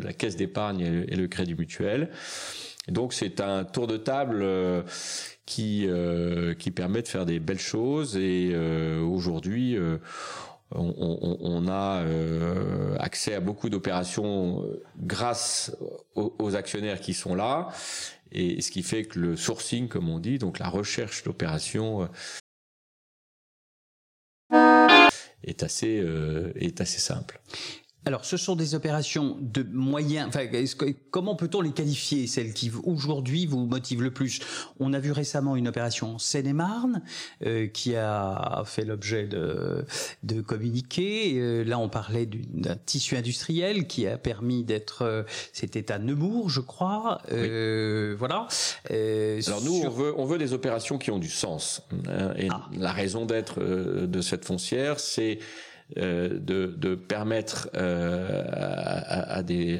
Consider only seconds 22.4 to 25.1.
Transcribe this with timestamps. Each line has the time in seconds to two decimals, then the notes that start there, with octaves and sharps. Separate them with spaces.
24.52 B3 D#4
24.89 D4 F4 G#4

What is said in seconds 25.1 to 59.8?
est assez euh, est assez simple. Alors, ce sont des opérations de moyens. Enfin, comment peut-on les qualifier Celles qui aujourd'hui vous motivent le plus? On a vu récemment une opération en Seine-et-Marne euh, qui a fait l'objet de de communiqués. Euh, là, on parlait d'un tissu industriel qui a permis d'être. Euh, c'était à Nemours, je crois. Euh, Voilà. Alors nous, on veut on veut des opérations qui ont du sens. Hein, et ah. la raison d'être de cette foncière, c'est euh, de, de, permettre euh, à, à, des,